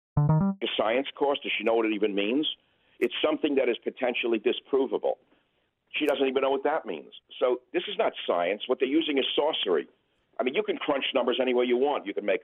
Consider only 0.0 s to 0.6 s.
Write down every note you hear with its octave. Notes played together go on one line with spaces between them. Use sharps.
D3
D#3
G3